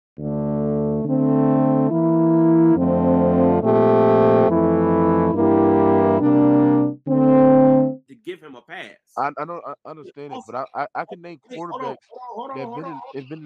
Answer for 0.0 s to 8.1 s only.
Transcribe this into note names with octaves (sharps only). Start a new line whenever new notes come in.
D2 D3 A3
D3 A3 C4
E3 A#3 E4
F2 D3 F3 A3 C4
A#2 F3 A3 C4 G4
F2 E3 A3 E4
G2 E3 A#3 E4 G4
C3 G3 A#3 D4
D3 A3 C4